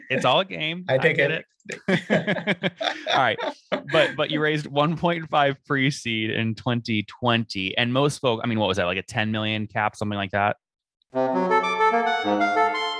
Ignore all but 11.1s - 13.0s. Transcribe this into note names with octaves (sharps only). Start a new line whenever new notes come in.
C3
F#3
A4
D6
A4
A#3
F#5
G#2
F5
A4
C6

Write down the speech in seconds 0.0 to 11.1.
It's all a game. I take I it. it. all right, but but you raised 1.5 pre seed in 2020, and most folk. I mean, what was that like a 10 million cap, something like that?